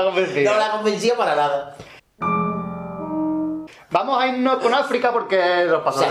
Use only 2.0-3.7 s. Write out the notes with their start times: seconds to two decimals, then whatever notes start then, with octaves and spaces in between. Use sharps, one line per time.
2.21 F1 G#3 D6
2.53 G3
3.00 D#4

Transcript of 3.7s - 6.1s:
Vamos a irnos con África porque los pasos de